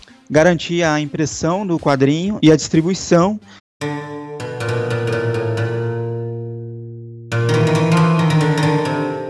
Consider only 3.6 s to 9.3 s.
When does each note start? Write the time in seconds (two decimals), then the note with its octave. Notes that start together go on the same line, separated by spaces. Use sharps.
3.81 D3
4.40 B2
4.60 A#2
4.69 B2
4.90 A#2
5.07 A2
5.12 A#2
5.34 A2
5.57 A#2
7.32 A#2
7.49 D#3
7.54 E3
7.67 D#3
7.75 E3
7.92 F3
7.97 E3
8.19 D#3
8.30 D#3
8.41 D3
8.57 D#3
8.63 D3
8.85 C3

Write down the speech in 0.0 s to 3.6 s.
garantir a impressão do quadrinho e a distribuição,